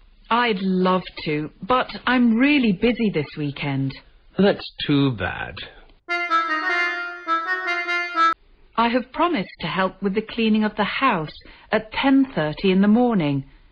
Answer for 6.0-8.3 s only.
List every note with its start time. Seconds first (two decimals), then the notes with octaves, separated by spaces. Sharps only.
6.10 F4
6.30 E4
6.49 D#4
6.63 F#4
6.69 F4
7.27 E4
7.47 F#4
7.67 F4
7.87 F4
8.16 E4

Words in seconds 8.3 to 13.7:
I have promised to help with the cleaning of the house at 10.30 in the morning,